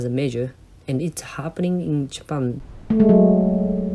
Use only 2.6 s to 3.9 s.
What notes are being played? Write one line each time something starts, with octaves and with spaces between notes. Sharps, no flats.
A3
G#3
F#3